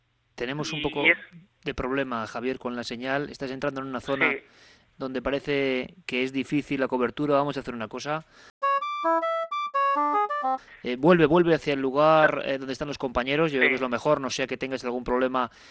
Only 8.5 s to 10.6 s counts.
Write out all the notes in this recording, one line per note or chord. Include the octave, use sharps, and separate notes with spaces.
C#5
D6
E4
E5
D6
C#5
D4
G#4
D5
C4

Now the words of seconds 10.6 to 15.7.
Eh, vuelve, vuelve hacia el lugar eh, donde están los compañeros. Yo creo que es lo mejor, no sea que tengas algún problema